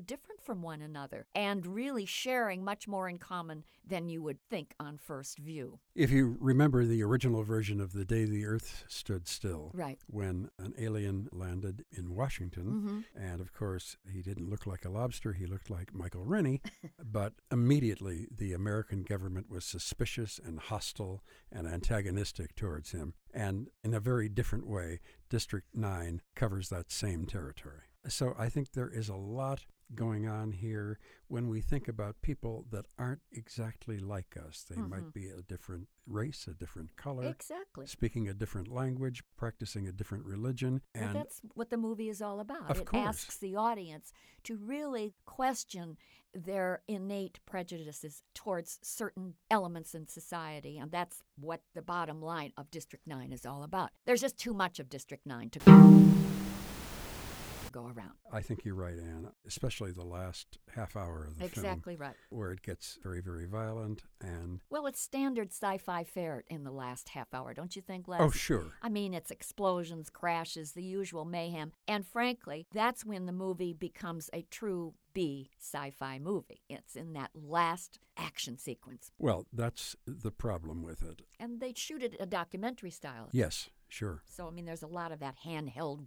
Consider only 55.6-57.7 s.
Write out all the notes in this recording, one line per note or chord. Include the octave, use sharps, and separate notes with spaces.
D#3 E3 G3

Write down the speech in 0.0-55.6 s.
different from one another and really sharing much more in common than you would think on first view. If you remember the original version of The Day the Earth Stood Still, Right. when an alien landed in Washington, Mm-hmm. and of course, he didn't look like a lobster, he looked like Michael Rennie, but immediately the American government was suspicious and hostile and antagonistic towards him. And in a very different way, District 9 covers that same territory. So I think there is a lot going on here when we think about people that aren't exactly like us. They Mm-hmm. might be a different race, a different color, Exactly. speaking a different language, practicing a different religion, Well, and that's what the movie is all about. Of it course. asks the audience to really question their innate prejudices towards certain elements in society, and that's what the bottom line of District 9 is all about. There's just too much of District 9 to